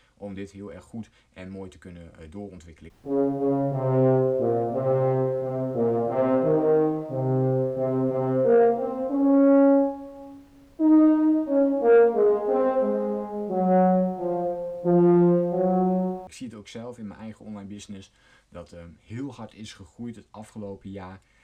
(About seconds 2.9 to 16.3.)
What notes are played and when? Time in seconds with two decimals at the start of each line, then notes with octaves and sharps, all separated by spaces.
3.05 C#3
3.39 C#3
3.73 C3
4.40 A#2
4.73 C3
5.41 C3
5.75 A#2
6.09 C3
6.42 D#3
7.09 C3
7.77 C3
8.11 C3
8.44 A#3
8.78 C4
9.11 C#4
10.80 D#4
11.47 C#4
11.82 A#3
12.15 G#3
12.48 C4
12.82 G#3
13.49 F#3
14.18 F3
14.85 F3
15.52 F#3